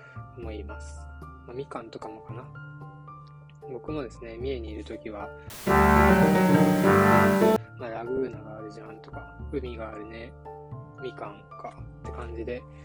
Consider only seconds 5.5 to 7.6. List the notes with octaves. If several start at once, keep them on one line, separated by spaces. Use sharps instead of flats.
D2 D3 G3 A3
G3
F#3
D#3
F#3
D3
D#3
G2 D3 G3 A3
G3
A3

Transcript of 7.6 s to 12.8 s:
まあラグーナがあるじゃんとか、海があるね、みかんかって感じで、